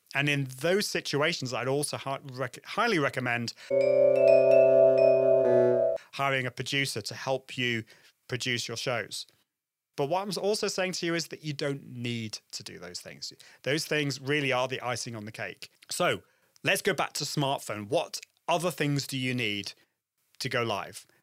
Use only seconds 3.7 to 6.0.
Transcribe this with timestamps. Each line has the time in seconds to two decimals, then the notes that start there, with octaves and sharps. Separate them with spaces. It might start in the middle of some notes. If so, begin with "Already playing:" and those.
Already playing: C3 C#5
3.81 D5
4.16 E5
4.28 D#5
4.51 E5
4.98 D#5
5.44 B2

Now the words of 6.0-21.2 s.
hiring a producer to help you produce your shows. But what I'm also saying to you is that you don't need to do those things. Those things really are the icing on the cake. So let's go back to smartphone. What other things do you need to go live?